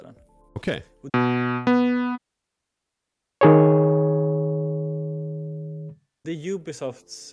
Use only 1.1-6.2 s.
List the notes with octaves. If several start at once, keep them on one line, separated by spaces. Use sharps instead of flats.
B2
B3
D#3 G#4 C#5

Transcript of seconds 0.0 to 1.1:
den. Okej. Och